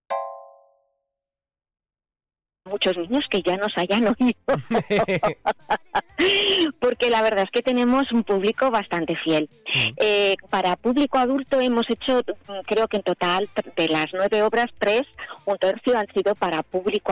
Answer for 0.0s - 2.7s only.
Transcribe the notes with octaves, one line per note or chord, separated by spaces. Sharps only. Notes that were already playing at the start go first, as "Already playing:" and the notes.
C#5 E5 F5 G5 A5 C6